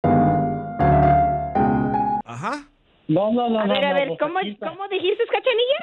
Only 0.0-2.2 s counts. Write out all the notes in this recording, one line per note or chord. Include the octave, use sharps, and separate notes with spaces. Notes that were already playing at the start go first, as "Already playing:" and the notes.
G1 G2 D#3 G#3 B3 F5
D2 C#3 F#3 F5
E5
F5
C#2 B2 G#3 G5
G#5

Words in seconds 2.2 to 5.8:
Ajá. No, no, no, A no. ver, a no, ver, ¿cómo. ¿cómo dijiste, Cachanilla?